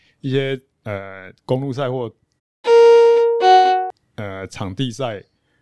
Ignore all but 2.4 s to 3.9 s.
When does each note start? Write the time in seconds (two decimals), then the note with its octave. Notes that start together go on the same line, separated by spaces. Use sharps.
2.65 A#4
3.41 F#4